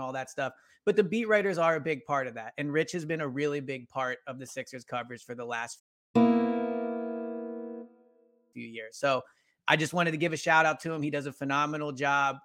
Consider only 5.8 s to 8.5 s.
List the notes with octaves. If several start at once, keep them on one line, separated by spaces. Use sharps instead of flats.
A#3 B3 E4